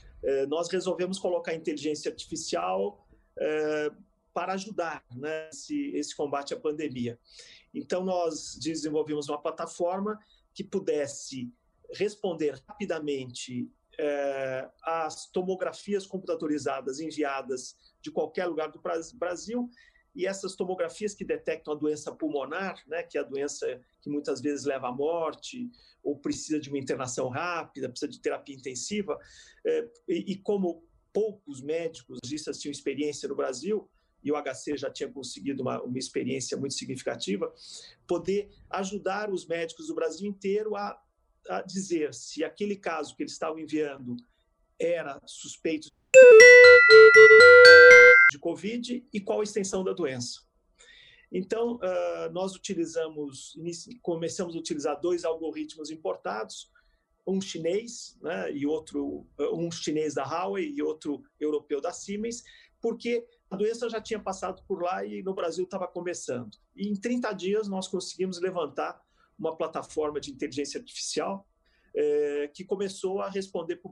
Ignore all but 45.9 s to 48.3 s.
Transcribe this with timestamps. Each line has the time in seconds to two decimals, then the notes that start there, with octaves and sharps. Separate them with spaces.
46.14 C5 E7
46.23 B4
46.32 A4
46.40 B4 B6
46.64 F6
46.90 A4 F6
47.14 A4 B6
47.29 A4
47.40 B4 F6
47.65 G6
47.91 C7